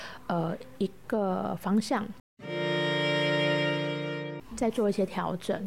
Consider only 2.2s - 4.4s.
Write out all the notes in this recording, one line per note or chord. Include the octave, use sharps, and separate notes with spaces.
D3 F3 A#4